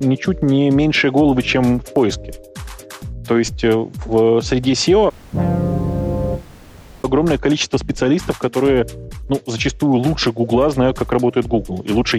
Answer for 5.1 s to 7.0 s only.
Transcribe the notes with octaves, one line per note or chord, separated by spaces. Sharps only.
G1 C#2 G2 F3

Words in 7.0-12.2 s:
огромное количество специалистов, которые ну, зачастую лучше Гугла знают, как работает Google, и лучше